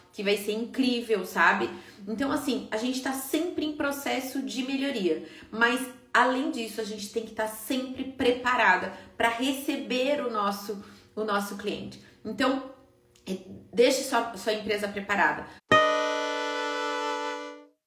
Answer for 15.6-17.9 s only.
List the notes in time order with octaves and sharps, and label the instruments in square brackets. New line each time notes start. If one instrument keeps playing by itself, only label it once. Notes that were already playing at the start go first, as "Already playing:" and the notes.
[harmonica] D4 A4 B4 [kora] D#5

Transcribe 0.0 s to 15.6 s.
que vai ser incrível, sabe? Então, assim, a gente tá sempre em processo de melhoria, mas além disso, a gente tem que estar tá sempre preparada para receber o nosso, o nosso cliente. Então, é, deixe sua, sua empresa preparada.